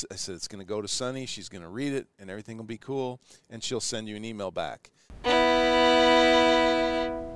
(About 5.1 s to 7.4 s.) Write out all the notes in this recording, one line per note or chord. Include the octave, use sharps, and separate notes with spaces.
B3 E4